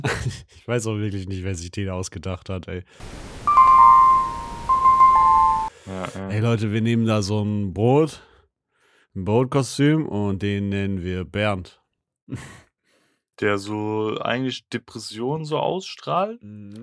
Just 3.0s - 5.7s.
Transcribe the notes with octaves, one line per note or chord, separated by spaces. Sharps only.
D6
C6
C6
A#5
C6
C6
C6
A5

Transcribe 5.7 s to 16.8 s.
Ja, ja. Ey Leute, wir nehmen da so ein Brot, ein Brotkostüm und den nennen wir Bernd. Der so eigentlich Depressionen so ausstrahlt,